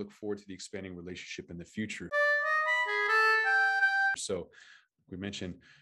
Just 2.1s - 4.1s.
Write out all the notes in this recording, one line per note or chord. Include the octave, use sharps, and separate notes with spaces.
D5
D#5
B5
G#4
A4
G5
G5